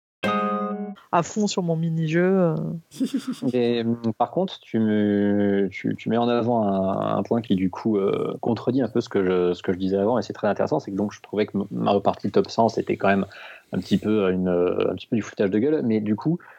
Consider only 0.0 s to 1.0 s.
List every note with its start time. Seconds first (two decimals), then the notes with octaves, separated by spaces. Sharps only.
0.24 G3 G#3 C5 F#5 D#6